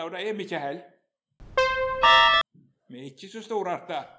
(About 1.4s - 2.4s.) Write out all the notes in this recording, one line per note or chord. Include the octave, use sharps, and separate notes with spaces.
C5
E5 A#5 D6 A6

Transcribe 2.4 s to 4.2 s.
Vi er ikke så storarta,